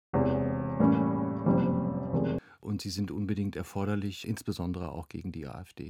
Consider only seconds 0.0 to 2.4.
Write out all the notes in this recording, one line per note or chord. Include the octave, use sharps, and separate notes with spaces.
E1 E2 C3
A2 E3 G3 A#3 C#4
F#1 F2 C3 E3 G3
F1 E2 C3 D#3 G#3